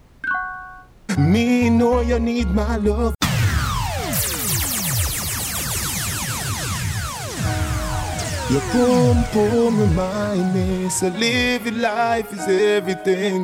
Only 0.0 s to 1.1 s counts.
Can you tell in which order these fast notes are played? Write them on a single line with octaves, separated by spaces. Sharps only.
G6 F#6 C#6 F#5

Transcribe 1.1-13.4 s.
Me know you need my love. Your boom boom remind me, so live your life is everything.